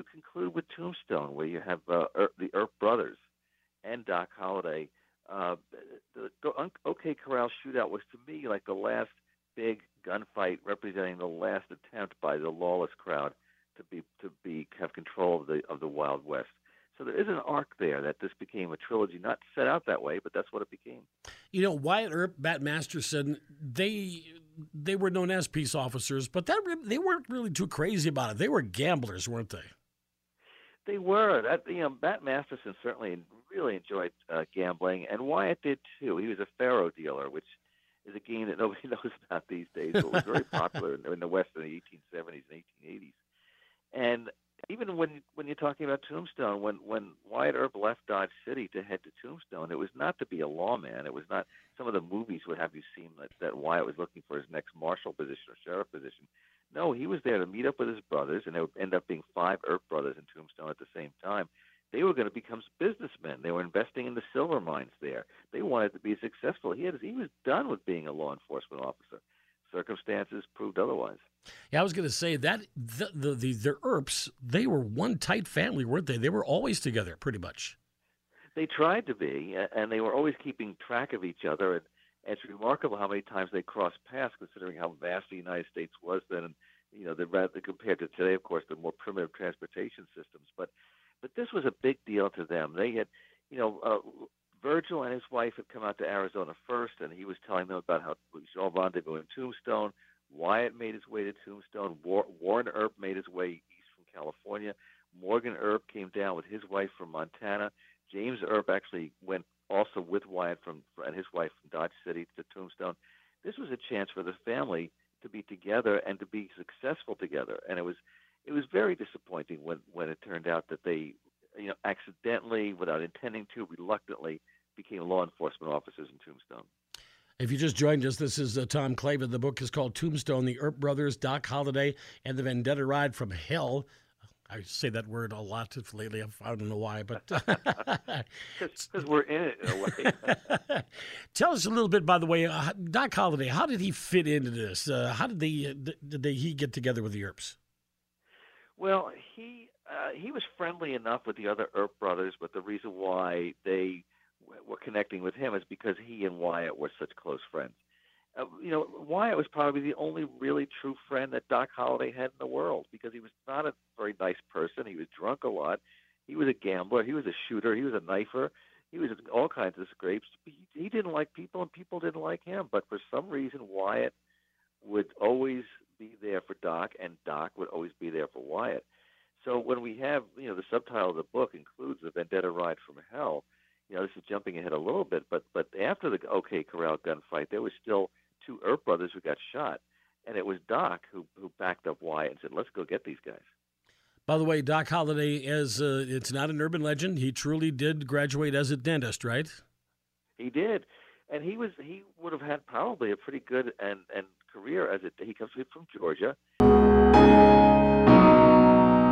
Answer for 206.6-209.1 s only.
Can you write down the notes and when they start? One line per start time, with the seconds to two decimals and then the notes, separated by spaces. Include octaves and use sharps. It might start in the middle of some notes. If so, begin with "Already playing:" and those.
Already playing: C#2 B2 G#3 F#5
207.14 C#3 G#3 D#4 G#5
208.07 B2 F#3 D#4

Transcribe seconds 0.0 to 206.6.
conclude with Tombstone, where you have uh, er, the Earp brothers and Doc Holliday. Uh, the, the OK Corral shootout was to me like the last big gunfight representing the last attempt by the lawless crowd to be to be have control of the of the Wild West. So there is an arc there that this became a trilogy, not set out that way, but that's what it became. You know, Wyatt Earp, Bat Masterson, they they were known as peace officers, but that they weren't really too crazy about it. They were gamblers, weren't they? They were. That you know, Bat Masterson certainly really enjoyed uh, gambling, and Wyatt did too. He was a faro dealer, which is a game that nobody knows about these days, but was very popular in, in the West in the 1870s and 1880s. And even when when you're talking about Tombstone, when when Wyatt Earp left Dodge City to head to Tombstone, it was not to be a lawman. It was not. Some of the movies would have you seem that that Wyatt was looking for his next marshal position or sheriff position. No, he was there to meet up with his brothers, and there would end up being five Earp brothers in Tombstone at the same time. They were going to become businessmen. They were investing in the silver mines there. They wanted to be successful. He had he was done with being a law enforcement officer. Circumstances proved otherwise. Yeah, I was going to say that the, the the the Earps they were one tight family, weren't they? They were always together, pretty much. They tried to be, and they were always keeping track of each other. And it's remarkable how many times they crossed paths, considering how vast the United States was then. And you know, rather compared to today, of course, the more primitive transportation systems. But but this was a big deal to them. They had, you know, uh, Virgil and his wife had come out to Arizona first, and he was telling them about how should all rendezvous in Tombstone. Wyatt made his way to Tombstone. War- Warren Earp made his way east from California. Morgan Earp came down with his wife from Montana. James Earp actually went also with Wyatt from and his wife from Dodge City to Tombstone. This was a chance for the family to be together and to be successful together. And it was it was very disappointing when when it turned out that they you know, accidentally, without intending to, reluctantly, became law enforcement officers in Tombstone. If you just joined us, this is uh, Tom Clavin. The book is called Tombstone: The Earp Brothers, Doc Holliday, and the Vendetta Ride from Hell. I say that word a lot lately. I don't know why, but because we're in it in a way. Tell us a little bit, by the way, uh, Doc Holliday. How did he fit into this? Uh, how did they did they, he get together with the Earps? Well, he uh, he was friendly enough with the other Earp brothers, but the reason why they were connecting with him is because he and Wyatt were such close friends. Uh, you know, Wyatt was probably the only really true friend that Doc Holliday had in the world because he was not a very nice person. He was drunk a lot. He was a gambler. He was a shooter. He was a knifer. He was all kinds of scrapes. He, he didn't like people, and people didn't like him. But for some reason, Wyatt would always be there for Doc, and Doc would always be there for Wyatt. So when we have, you know, the subtitle of the book includes the Vendetta Ride from Hell, you know, this is jumping ahead a little bit, but but after the OK Corral gunfight, there was still two Earp brothers who got shot, and it was Doc who who backed up Wyatt and said, "Let's go get these guys." By the way, Doc Holliday is uh, it's not an urban legend. He truly did graduate as a dentist, right? He did, and he was he would have had probably a pretty good and and career as a he comes from Georgia,